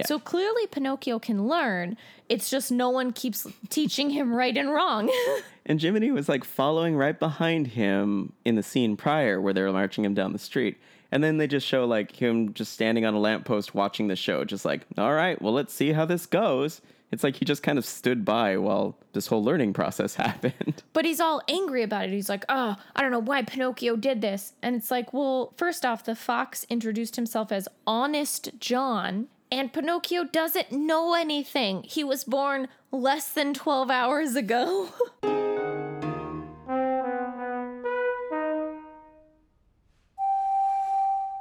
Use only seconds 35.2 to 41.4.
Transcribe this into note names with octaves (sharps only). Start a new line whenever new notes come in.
C4 D#4 G#4
D3 D#3 F#5
D#2 D#3 F4
C4
B3
B3
B4
D#4
G5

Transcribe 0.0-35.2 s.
So clearly Pinocchio can learn. It's just no one keeps teaching him right and wrong. And Jiminy was like following right behind him in the scene prior where they were marching him down the street. And then they just show like him just standing on a lamppost watching the show, just like, all right, well, let's see how this goes. It's like he just kind of stood by while this whole learning process happened. But he's all angry about it. He's like, oh, I don't know why Pinocchio did this. And it's like, well, first off, the fox introduced himself as Honest John, and Pinocchio doesn't know anything. He was born less than 12 hours ago,